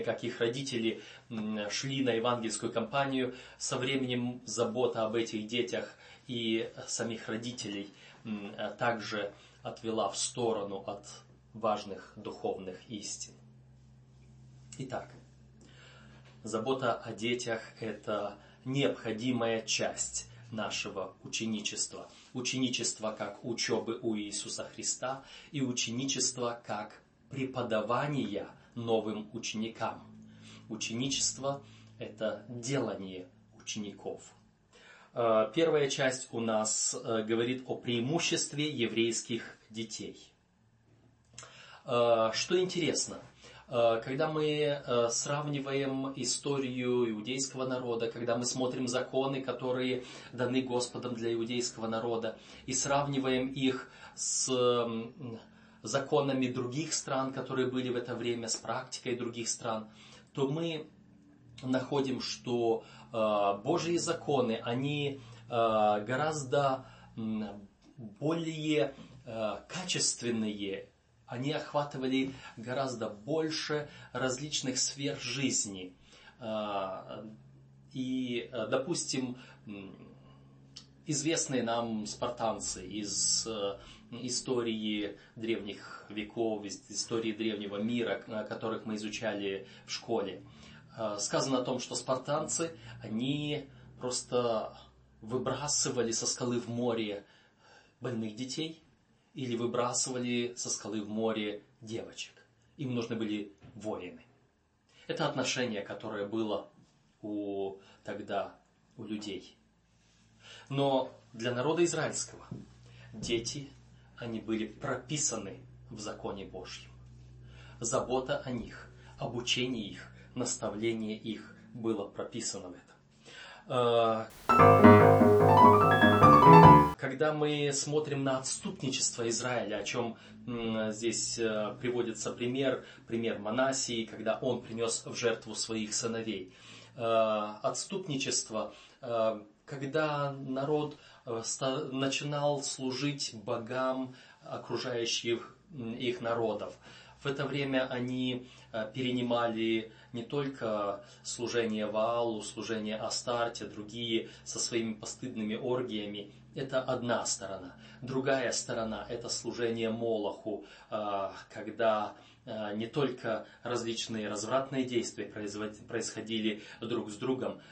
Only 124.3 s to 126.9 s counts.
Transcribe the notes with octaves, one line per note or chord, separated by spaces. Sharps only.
E6
G#1 D6
G#2 G#3
G#1
G#2 G#3
G#1
A5
B5
G#2 G#3 C#6
D6
G#1 E6
G#6
G#2 G#3 G#6
E6
D2 D6
C#6
C#3 E3 B5
A5
D2 B5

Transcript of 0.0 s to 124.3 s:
как их родители шли на евангельскую кампанию, со временем забота об этих детях и самих родителей также отвела в сторону от важных духовных истин. Итак, забота о детях– это необходимая часть нашего ученичества. Ученичество как учебы у Иисуса Христа и ученичество как преподавания новым ученикам. Ученичество– это делание учеников. Э, первая часть у нас э, говорит о преимуществе еврейских детей. Э, что интересно, когда мы сравниваем историю иудейского народа, когда мы смотрим законы, которые даны Господом для иудейского народа, и сравниваем их с законами других стран, которые были в это время, с практикой других стран, то мы находим, что э, Божьи законы, они э, гораздо более э, качественные, они охватывали гораздо больше различных сфер жизни. И, допустим, известные нам спартанцы из истории древних веков, истории древнего мира, которых мы изучали в школе. Э, сказано о том, что спартанцы, они просто выбрасывали со скалы в море больных детей или выбрасывали со скалы в море девочек. Им нужны были воины. Это отношение, которое было у, тогда у людей– но для народа израильского дети, они были прописаны в законе Божьем. Забота о них, обучение их, наставление их было прописано в этом. Э,